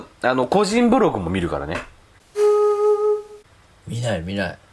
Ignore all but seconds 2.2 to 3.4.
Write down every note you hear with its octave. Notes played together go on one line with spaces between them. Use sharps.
G#4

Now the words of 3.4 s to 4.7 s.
見ない見ない。